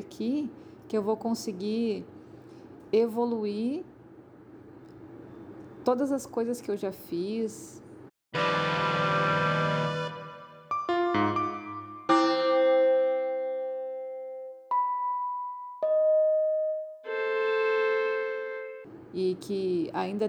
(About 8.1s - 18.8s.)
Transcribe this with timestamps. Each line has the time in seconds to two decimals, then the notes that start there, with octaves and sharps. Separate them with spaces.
8.35 D#2 F3 G3 B4 D5
10.71 D6
10.89 F4
11.14 G#2
11.36 D6
12.09 C4 E4 C5 D6
14.71 B5
15.83 D#5
17.06 A4 C5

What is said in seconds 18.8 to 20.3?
e que ainda